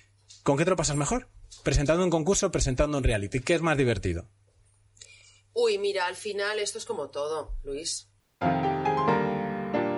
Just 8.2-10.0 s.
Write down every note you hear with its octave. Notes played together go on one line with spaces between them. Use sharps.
F2 C3 D#3 F4 F5
G4 G5
G#4 G#5
C6
D#2 D3 G3 A#3 A#4 A#5
A#2 G3 A#3 D4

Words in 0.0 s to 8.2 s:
¿Con qué te lo pasas mejor? ¿Presentando un concurso o presentando un reality? ¿Qué es más divertido? Uy, mira, al final esto es como todo, Luis.